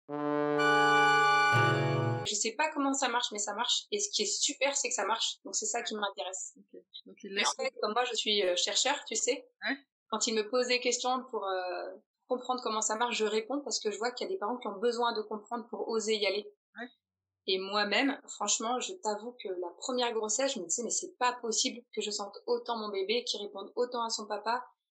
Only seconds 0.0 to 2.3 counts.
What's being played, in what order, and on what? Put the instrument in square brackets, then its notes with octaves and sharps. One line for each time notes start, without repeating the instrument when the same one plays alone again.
[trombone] D3
[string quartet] G#4 [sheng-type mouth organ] D6 F#6
[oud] A#2 C#3 F#3 [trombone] E3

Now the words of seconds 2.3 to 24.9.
je sais pas comment ça marche, mais ça marche. Et ce qui est super, c'est que ça marche. Donc c'est ça qui m'intéresse. Ok. Donc en fait, comme moi je suis euh, chercheur, tu sais, Ouais. quand ils me posent des questions pour euh, comprendre comment ça marche, je réponds parce que je vois qu'il y a des parents qui ont besoin de comprendre pour oser y aller. Ouais. Et moi-même, franchement, je t'avoue que la première grossesse, je me disais mais c'est pas possible que je sente autant mon bébé, qu'il réponde autant à son papa,